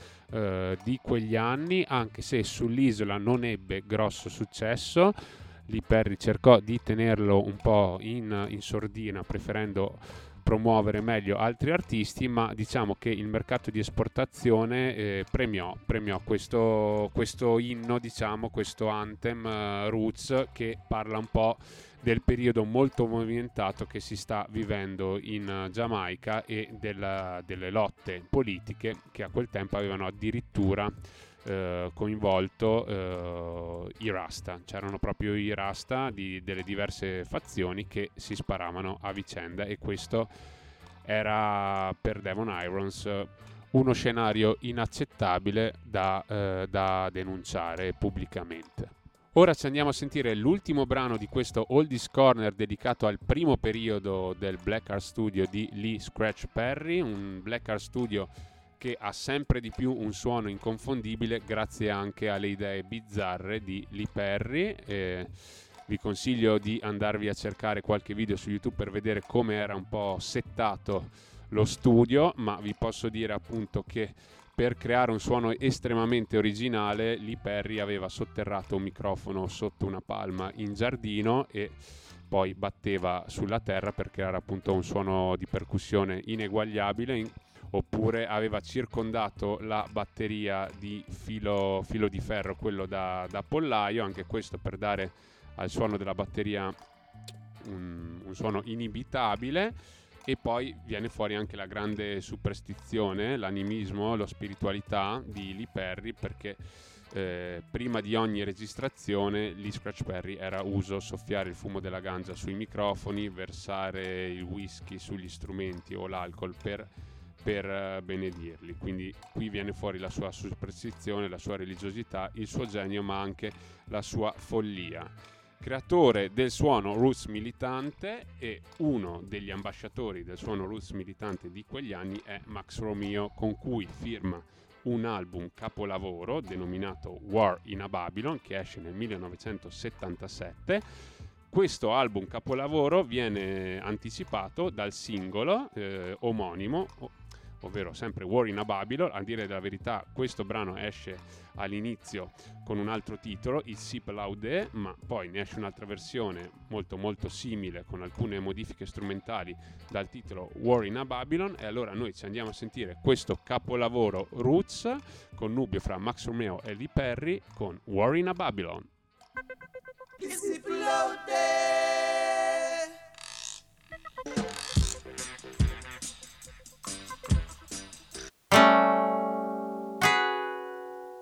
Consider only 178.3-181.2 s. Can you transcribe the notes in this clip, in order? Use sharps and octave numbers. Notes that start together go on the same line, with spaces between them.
G3 A3 C#4
F#4 G#4 B4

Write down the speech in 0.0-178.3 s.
eh, di quegli anni, anche se sull'isola non ebbe grosso successo. Lee Perry cercò di tenerlo un po' in, in sordina, preferendo promuovere meglio altri artisti, ma diciamo che il mercato di esportazione eh, premiò, premiò questo, questo inno, diciamo, questo anthem eh, roots che parla un po' del periodo molto movimentato che si sta vivendo in eh, Giamaica e della- delle lotte politiche che a quel tempo avevano addirittura eh, coinvolto eh, i Rasta. C'erano proprio i Rasta di- delle diverse fazioni che si sparavano a vicenda e questo era per Devon Irons uno scenario inaccettabile da, eh, da denunciare pubblicamente. Ora ci andiamo a sentire l'ultimo brano di questo Oldies Corner dedicato al primo periodo del Black Art Studio di Lee Scratch Perry, un Black Art Studio che ha sempre di più un suono inconfondibile grazie anche alle idee bizzarre di Lee Perry. Eh, vi consiglio di andarvi a cercare qualche video su YouTube per vedere come era un po' settato lo studio, ma vi posso dire appunto che per creare un suono estremamente originale, Lee Perry aveva sotterrato un microfono sotto una palma in giardino e poi batteva sulla terra per creare appunto un suono di percussione ineguagliabile. Oppure aveva circondato la batteria di filo, filo di ferro, quello da, da pollaio, anche questo per dare al suono della batteria un, un suono inibitabile. E poi viene fuori anche la grande superstizione, l'animismo, la spiritualità di Lee Perry perché eh, prima di ogni registrazione Lee Scratch Perry era uso soffiare il fumo della ganja sui microfoni, versare il whisky sugli strumenti o l'alcol per, per eh, benedirli. Quindi qui viene fuori la sua superstizione, la sua religiosità, il suo genio ma anche la sua follia creatore del suono roots militante e uno degli ambasciatori del suono roots militante di quegli anni è Max Romeo con cui firma un album capolavoro denominato War in a Babylon che esce nel 1977 questo album capolavoro viene anticipato dal singolo eh, omonimo ovvero sempre War in a Babylon. A dire della verità, questo brano esce all'inizio con un altro titolo, il Sip Laude, ma poi ne esce un'altra versione molto molto simile con alcune modifiche strumentali dal titolo War in a Babylon e allora noi ci andiamo a sentire questo capolavoro Roots connubio fra Max Romeo e Lee Perry con War in a Babylon. out